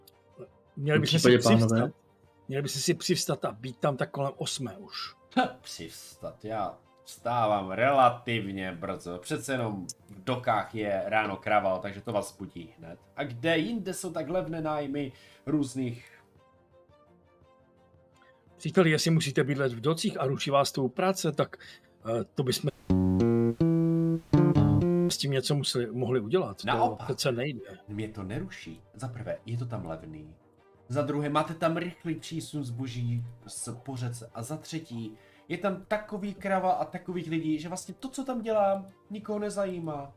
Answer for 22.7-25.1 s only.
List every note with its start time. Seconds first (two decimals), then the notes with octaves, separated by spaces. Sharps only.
22.90 F#2
23.20 A#2
23.60 E3
24.33 D3 F3
24.55 D1 G#2 D3
24.81 F3